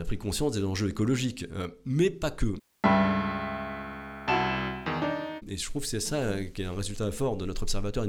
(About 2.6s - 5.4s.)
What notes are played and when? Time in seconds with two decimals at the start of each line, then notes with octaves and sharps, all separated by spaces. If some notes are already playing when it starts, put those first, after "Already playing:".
2.84 C#2 G2 D3 E5 B5
4.28 C2 E4 F#4 A5 E7
4.86 E2 D#3
5.02 D4 D#4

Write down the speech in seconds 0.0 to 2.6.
a pris conscience des enjeux écologiques, mais pas que.